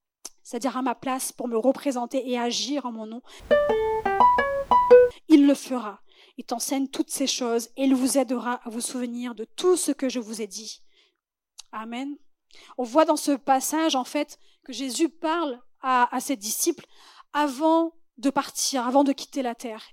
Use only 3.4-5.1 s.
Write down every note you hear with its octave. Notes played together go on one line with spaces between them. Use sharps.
D5
A4
G4
B5
C#5
B5
B4